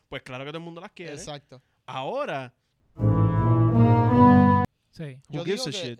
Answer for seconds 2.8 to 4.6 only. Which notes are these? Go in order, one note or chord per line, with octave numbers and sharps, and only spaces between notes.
A1 G#2 E3
A#1 A#2
A#1 G#2 A#3
G1 G2 B3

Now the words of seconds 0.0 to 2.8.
Pues claro que todo el mundo las quiere. Exacto. Ahora,